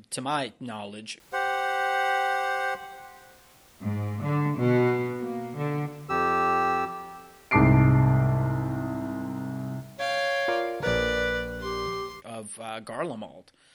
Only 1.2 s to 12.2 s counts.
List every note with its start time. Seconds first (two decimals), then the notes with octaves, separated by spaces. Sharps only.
1.33 G4 C5 F#5
3.82 G#2
4.22 D3
4.58 B2
5.20 A#3
5.56 D3
6.09 F2 G4 E6
7.51 C2 G#2 A5 D6 C7 D7
9.99 C#5 F5 G5
10.48 F4 A#4 D5
10.83 A#1 A#4 B4 D5
11.61 G4 C6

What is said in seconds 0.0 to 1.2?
to my knowledge,